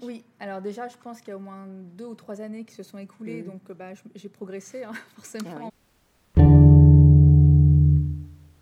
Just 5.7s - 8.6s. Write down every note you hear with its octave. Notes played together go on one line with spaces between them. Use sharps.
E2 D3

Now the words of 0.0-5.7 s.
Oui, alors déjà, je pense qu'il y a au moins deux ou trois années qui se sont écoulées, Mhm. donc bah, j'ai progressé. hein, forcément, Ah oui.